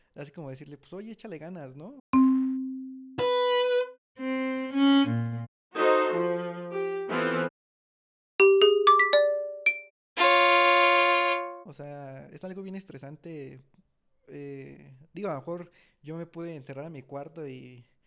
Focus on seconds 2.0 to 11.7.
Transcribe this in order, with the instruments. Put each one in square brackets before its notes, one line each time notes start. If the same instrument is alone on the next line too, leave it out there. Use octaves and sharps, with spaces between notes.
[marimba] C4
[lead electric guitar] B4
[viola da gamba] C4
C#4
A#2
[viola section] D#4 F#4 A4 C5
F3
G4
E3 B3 C4 F4 A4 C5
[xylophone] G4
G#4
D6
B6
D5
D7
[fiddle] F4 C#5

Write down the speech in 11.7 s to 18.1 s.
O sea, es algo bien estresante. Eh, digo, a lo mejor yo me pude encerrar en mi cuarto y,